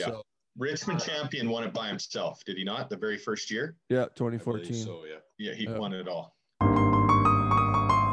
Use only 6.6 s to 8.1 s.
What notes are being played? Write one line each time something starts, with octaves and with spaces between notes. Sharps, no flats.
G#1 G2 G3 A#3 C6
C6
C6
C#6
D#6
C#6
D#6
C#6
C6